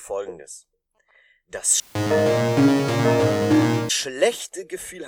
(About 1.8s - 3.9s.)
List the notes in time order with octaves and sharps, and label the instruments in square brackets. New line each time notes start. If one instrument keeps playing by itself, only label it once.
[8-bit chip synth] G#2
[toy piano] A#4 D#5 A#5
[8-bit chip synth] A#2
[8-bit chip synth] C#3 [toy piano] C#4
[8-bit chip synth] A#2
[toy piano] A#4 D#5 A#5
[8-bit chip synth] G#2
[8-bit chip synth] A#2 [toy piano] D#4